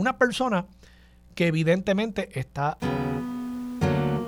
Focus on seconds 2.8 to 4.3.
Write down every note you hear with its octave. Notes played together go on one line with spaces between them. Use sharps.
D#2 C#3 F#3 B3
D2 D3 F#3 A3 A#3